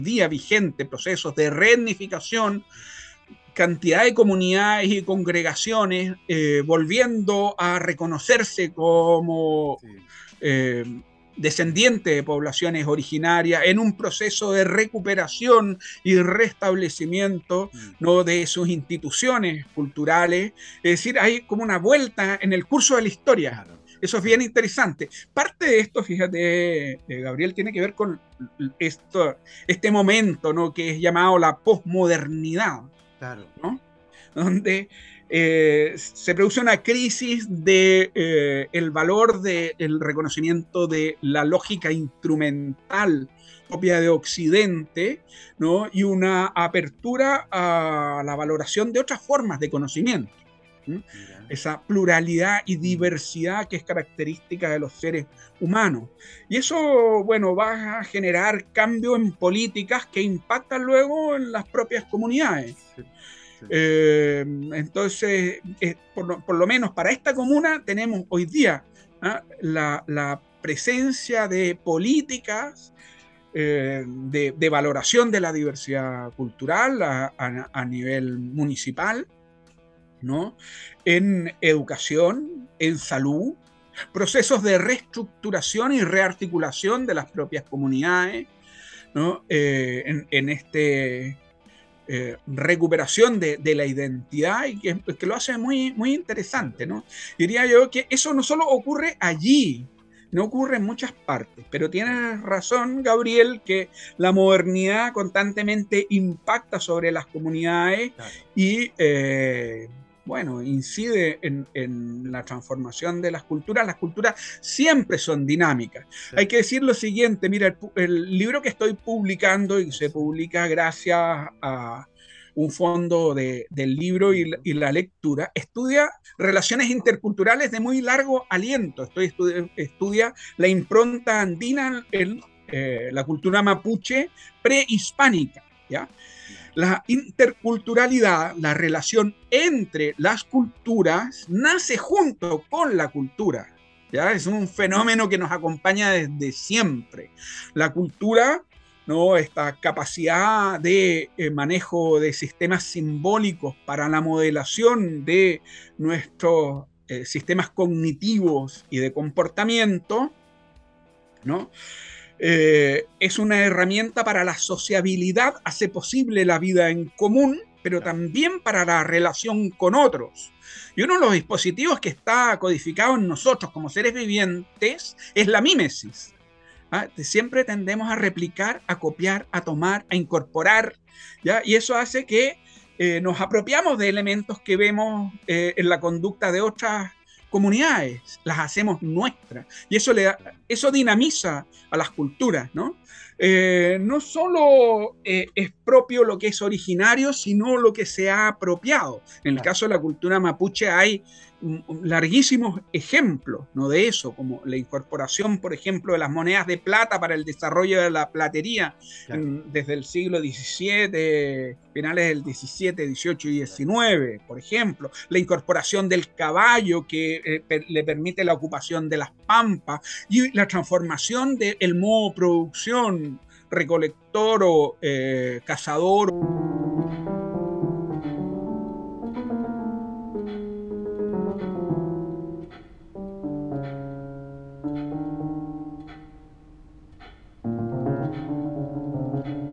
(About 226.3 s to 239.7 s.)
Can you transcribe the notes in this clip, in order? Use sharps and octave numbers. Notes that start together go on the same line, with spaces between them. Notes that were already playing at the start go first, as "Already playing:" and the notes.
Already playing: F3
E3
D#3
D3
D#3
E3
G3
F3
E3
D#3
D3
F#3
G3
A3
A#3
B3
A#3
A#3
A3
G#3
G#3
G#3
G#3
F#3
G3
F#3
F3
E3
G3
D3
C#3
D3
D#3
D#3
A#2
A#2
C3
C#3
D#3
D3
D3
C#3
D3
C3
C#3
D3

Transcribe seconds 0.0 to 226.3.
día vigente procesos de reetnificación, cantidad de comunidades y congregaciones volviendo a reconocerse como eh, descendiente de poblaciones originarias en un proceso de recuperación y restablecimiento mm. ¿no? de sus instituciones culturales. Es decir, hay como una vuelta en el curso de la historia. Eso es bien interesante. Parte de esto, fíjate, eh, Gabriel, tiene que ver con esto, este momento ¿no? que es llamado la posmodernidad. Claro. ¿no? Donde eh, se produce una crisis de eh, el valor del reconocimiento de la lógica instrumental propia de Occidente, ¿no? y una apertura a la valoración de otras formas de conocimiento. Esa pluralidad y diversidad que es característica de los seres humanos. Y eso, bueno, va a generar cambios en políticas que impactan luego en las propias comunidades. Eh, entonces, eh, por, lo, menos para esta comuna tenemos hoy día ¿ah? la, presencia de políticas eh, de, valoración de la diversidad cultural a, nivel municipal, ¿no? en educación, en salud, procesos de reestructuración y rearticulación de las propias comunidades, ¿no? en, este eh, recuperación de, la identidad y que, que, lo hace muy, muy interesante, ¿no? Diría yo que eso no solo ocurre allí, no ocurre en muchas partes, pero tienes razón, Gabriel, que la modernidad constantemente impacta sobre las comunidades y... Eh, bueno, incide en, la transformación de las culturas. Las culturas siempre son dinámicas. Hay que decir lo siguiente, mira, el, libro que estoy publicando y se publica gracias a un fondo del libro y la, lectura, estudia relaciones interculturales de muy largo aliento. Estoy estudia, la impronta andina en eh, la cultura mapuche prehispánica. ¿ya? La interculturalidad, la relación entre las culturas, nace junto con la cultura. ¿ya? Es un fenómeno que nos acompaña desde siempre. La cultura, ¿no? esta capacidad de eh, manejo de sistemas simbólicos para la modelación de nuestros eh, sistemas cognitivos y de comportamiento, ¿no? Eh, es una herramienta para la sociabilidad, hace posible la vida en común, pero también para la relación con otros. Y uno de los dispositivos que está codificado en nosotros como seres vivientes es la mímesis. ¿ah? Siempre tendemos a replicar, a copiar, a tomar, a incorporar, ¿ya? y eso hace que eh, nos apropiamos de elementos que vemos eh, en la conducta de otras comunidades, las hacemos nuestras. Y eso, le eso dinamiza a las culturas, ¿no? eh, no solo eh, es propio lo que es originario, sino lo que se ha apropiado. En el caso de la cultura mapuche hay larguísimos ejemplos ¿no? de eso, como la incorporación, por ejemplo, de las monedas de plata para el desarrollo de la platería desde el siglo XVII, finales del XVII, XVIII y XIX, por ejemplo, la incorporación del caballo que eh, le permite la ocupación de las pampas y la transformación del modo de producción recolector o eh, cazador